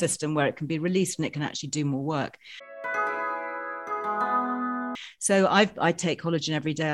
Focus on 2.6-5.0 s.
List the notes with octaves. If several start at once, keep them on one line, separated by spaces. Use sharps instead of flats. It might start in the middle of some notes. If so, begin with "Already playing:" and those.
Already playing: C#5 E5
B4
G#4
E4
G#4
G#3
B3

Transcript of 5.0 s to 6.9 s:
So i I take collagen every day.